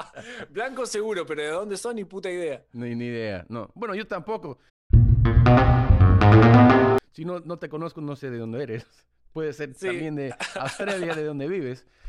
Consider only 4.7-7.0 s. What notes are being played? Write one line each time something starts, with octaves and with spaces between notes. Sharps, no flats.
A#2
C3
A#2
A#2
B2
C3
B2
G2
F#2
G2
G#2
A2
A#2
B2
C3